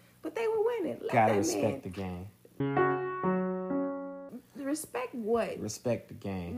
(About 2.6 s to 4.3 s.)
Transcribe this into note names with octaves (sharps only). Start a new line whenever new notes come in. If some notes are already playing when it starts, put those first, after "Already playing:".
Already playing: C#3
F#4
F#3
C#4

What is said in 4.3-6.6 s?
Respect what? Respect the game.